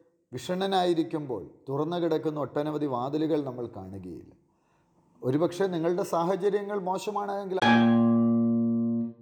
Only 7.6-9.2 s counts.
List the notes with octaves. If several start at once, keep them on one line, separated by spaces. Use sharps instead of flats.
A#2 G5 G#5